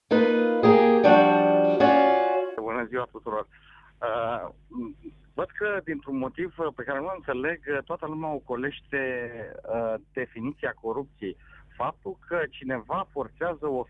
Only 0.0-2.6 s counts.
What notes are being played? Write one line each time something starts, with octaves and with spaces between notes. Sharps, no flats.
A#3 D#4 F4 B4
A#3 G4 G#4
F3 G3 D4 F#4
C#4 F4 F#4 D5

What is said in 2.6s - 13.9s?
bună ziua tuturor. Uh, văd că, dintr-un motiv uh, pe care nu înțeleg, uh, toată lumea ocolește uh, definiția corupției. Faptul că cineva forțează o